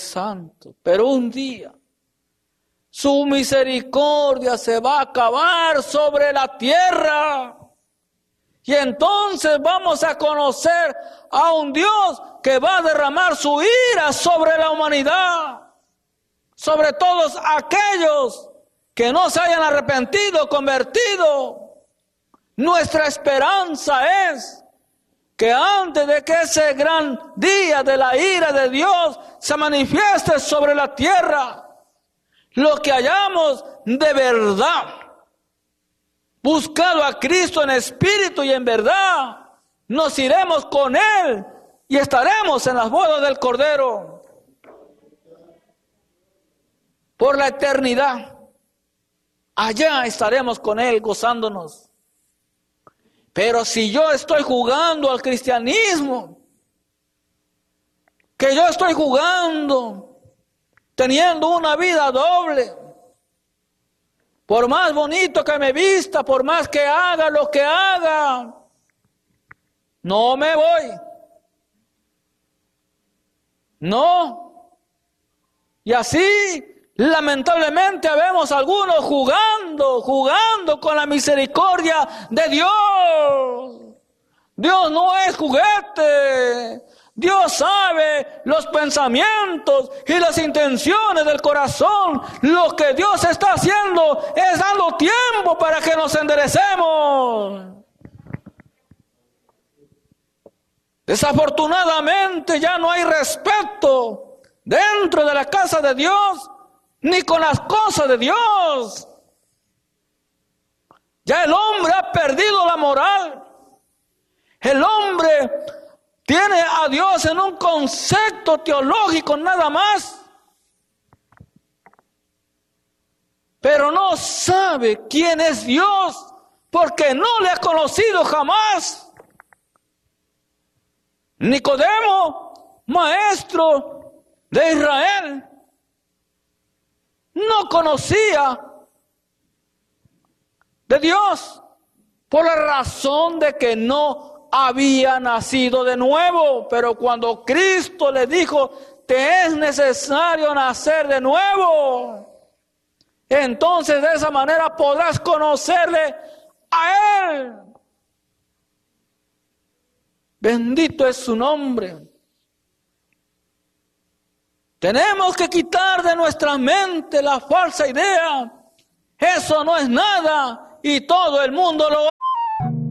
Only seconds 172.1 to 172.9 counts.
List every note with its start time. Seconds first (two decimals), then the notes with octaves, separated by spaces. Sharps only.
172.22 C6
172.35 A#5
172.47 A5
172.60 C3 D#3 A#3 F#5